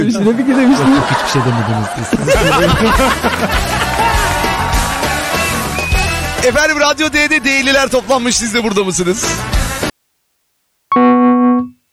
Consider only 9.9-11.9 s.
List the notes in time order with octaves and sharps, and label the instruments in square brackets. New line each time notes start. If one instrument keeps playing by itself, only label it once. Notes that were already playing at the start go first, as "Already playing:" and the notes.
[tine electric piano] B3 C#6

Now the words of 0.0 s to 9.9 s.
demişti? Refik ne demişti? Yok hiçbir şey demediniz siz. Efendim Radyo D'de değilliler toplanmış siz de burada mısınız?